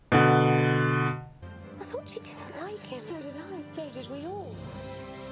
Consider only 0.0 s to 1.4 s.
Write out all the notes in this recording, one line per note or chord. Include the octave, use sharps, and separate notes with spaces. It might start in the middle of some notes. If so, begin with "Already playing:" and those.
B2 D3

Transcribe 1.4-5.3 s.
I thought you didn't like him. So did I. So did we all.